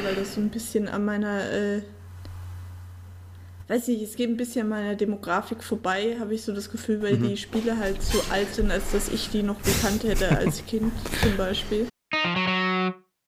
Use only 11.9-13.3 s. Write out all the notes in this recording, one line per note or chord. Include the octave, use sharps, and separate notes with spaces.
D#4
F3
F#3
F#3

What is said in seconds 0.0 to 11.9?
weil das so ein bisschen an meiner, äh, weiß nicht, es geht ein bisschen an meiner Demografik vorbei, habe ich so das Gefühl, weil Mhm. die Spiele halt so alt sind, als dass ich die noch gekannt hätte als Kind zum Beispiel.